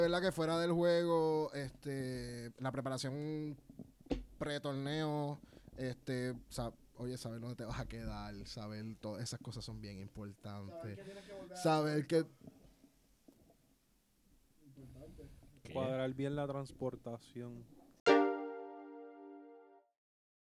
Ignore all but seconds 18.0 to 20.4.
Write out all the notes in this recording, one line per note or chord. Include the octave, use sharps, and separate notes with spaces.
D4 G4 A#4 F5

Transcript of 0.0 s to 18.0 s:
verdad que fuera del juego, este, la preparación pre-torneo, este, sa- oye, saber dónde te vas a quedar, saber todas esas cosas son bien importantes. Saber que ¿Qué? Cuadrar bien la transportación.